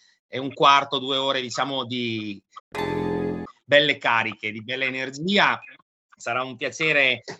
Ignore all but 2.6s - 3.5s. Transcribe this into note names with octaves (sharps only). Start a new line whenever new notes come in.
F1 D3 G#4 A5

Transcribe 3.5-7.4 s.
belle cariche, di bella energia. Sarà un piacere